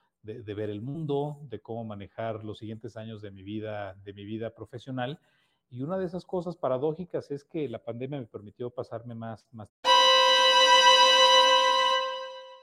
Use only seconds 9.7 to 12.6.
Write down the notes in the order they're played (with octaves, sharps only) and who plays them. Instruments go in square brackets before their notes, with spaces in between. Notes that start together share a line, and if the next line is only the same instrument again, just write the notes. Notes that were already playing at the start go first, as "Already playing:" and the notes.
[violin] C5 B5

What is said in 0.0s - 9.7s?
de, ver el mundo, de cómo manejar los siguientes años de mi vida, de mi vida profesional. Y una de esas cosas paradójicas es que la pandemia me permitió pasarme más, más